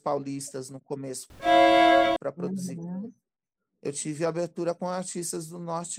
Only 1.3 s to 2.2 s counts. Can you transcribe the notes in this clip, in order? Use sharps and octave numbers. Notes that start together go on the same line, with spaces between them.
E4 C#5 F5